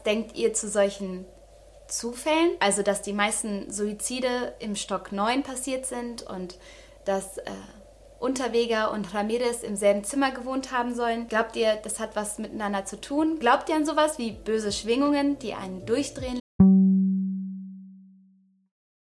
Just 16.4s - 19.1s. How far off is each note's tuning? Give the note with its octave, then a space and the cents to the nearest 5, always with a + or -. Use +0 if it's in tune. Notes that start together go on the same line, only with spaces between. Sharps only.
G3 -45